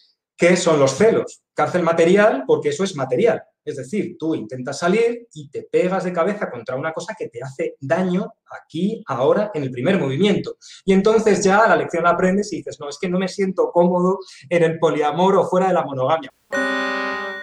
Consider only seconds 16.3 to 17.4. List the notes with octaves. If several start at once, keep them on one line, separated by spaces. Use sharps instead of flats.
G3 G#3 C4 C#5 F#6 A#6